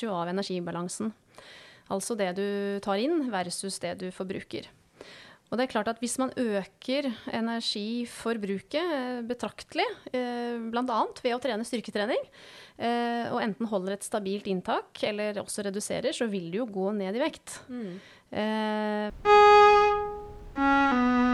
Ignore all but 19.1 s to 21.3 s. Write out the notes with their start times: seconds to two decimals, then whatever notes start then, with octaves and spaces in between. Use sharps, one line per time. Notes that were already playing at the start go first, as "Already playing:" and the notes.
19.26 G#4
20.59 C#4
20.92 B3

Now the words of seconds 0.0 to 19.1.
jo av energibalansen. Altså det du tar inn versus det du forbruker. Og det er klart at hvis man øker energiforbruket eh, betraktelig, eh, bl.a. ved å trene styrketrening, eh, og enten holder et stabilt inntak eller også reduserer, så vil det jo gå ned i vekt. Mm. I